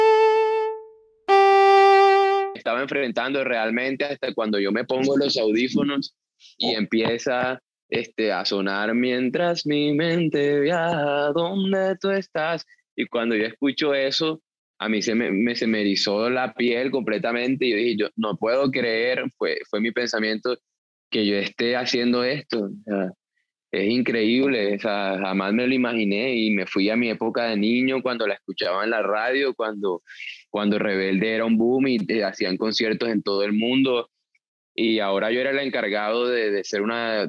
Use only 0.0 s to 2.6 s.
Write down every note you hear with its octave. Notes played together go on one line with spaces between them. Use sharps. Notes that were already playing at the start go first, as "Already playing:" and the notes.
Already playing: A4
G4